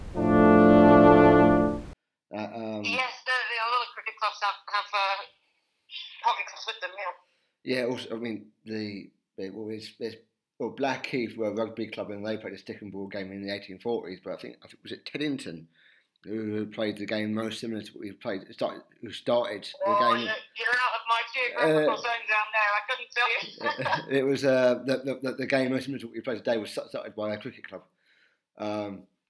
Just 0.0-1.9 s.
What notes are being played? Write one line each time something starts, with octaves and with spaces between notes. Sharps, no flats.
A2 F3 A3 D4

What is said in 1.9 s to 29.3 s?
uh, um, yes, there, a lot of cricket clubs have, have uh, hockey clubs with them. Yeah. Yeah. Also, I mean the well, there's, there's well, Blackheath were a rugby club and they played a stick and ball game in the 1840s. But I think I think was it Teddington who played the game most similar to what we played. Started, who started oh, the game. You're out of my geographical uh, zone down there. I couldn't tell you. it was uh, the, the, the game most similar to what we played today was started by a cricket club. Um,